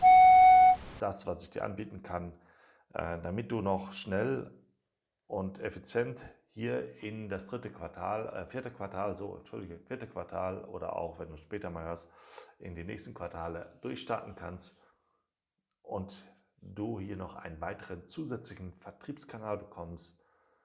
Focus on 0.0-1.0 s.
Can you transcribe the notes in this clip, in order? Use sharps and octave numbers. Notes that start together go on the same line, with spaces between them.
F#5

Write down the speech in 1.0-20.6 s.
das, was ich dir anbieten kann, äh, damit du noch schnell und effizient hier in das dritte Quartal, äh, vierte Quartal, so, entschuldige, vierte Quartal oder auch, wenn du später mal hörst, in die nächsten Quartale durchstarten kannst und du hier noch einen weiteren zusätzlichen Vertriebskanal bekommst,